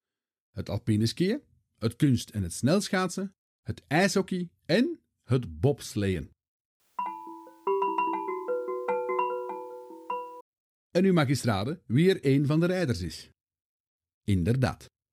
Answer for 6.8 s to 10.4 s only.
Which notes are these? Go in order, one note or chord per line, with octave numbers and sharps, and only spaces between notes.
B5
E4 A5
E4
C5
G4 B5
B5
E4
B5
E4
A5
F#4
B4
F#4
B4 A5
F#4
B5
B4
E4 A5
B4
E4
B4 B5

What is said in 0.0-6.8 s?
het alpine skiën, het kunst- en het snelschaatsen, het ijshockey en het bobsleeën.